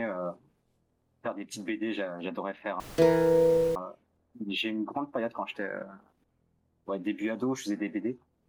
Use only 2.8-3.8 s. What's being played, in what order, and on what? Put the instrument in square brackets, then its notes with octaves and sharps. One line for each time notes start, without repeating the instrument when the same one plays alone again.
[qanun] E3 A#4